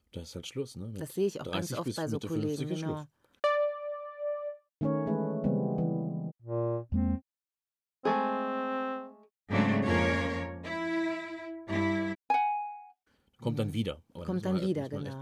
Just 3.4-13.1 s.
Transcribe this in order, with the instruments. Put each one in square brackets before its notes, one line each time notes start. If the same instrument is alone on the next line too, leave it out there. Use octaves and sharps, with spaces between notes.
[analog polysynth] D5
[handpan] D#3 A3 C#4 A#4 C#5
E3 G#3 A3 G#4 B4
C#3 E3 G3 G#3 B3 C4
E3
[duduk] A#2
[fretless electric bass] E2 G#3 A#3 [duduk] C4
[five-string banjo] G#3 A3 G#4 [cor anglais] C4
[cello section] G#2 C#3 F#3 A3 C4 D4
F2 F3 A#3 C#4 A#4 C#5
E4
G2 E4
[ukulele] F#5 G#5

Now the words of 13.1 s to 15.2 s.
Kommt dann wieder. Aber Kommt muss dann man, wieder, muss man echt genau.